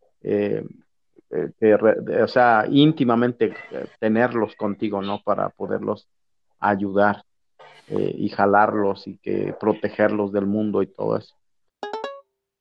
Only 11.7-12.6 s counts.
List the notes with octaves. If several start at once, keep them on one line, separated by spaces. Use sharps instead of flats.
G#4
A4
C#5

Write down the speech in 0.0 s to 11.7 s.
eh, eh, o sea, íntimamente tenerlos contigo, ¿no? Para poderlos ayudar y jalarlos y que protegerlos del mundo y todo eso.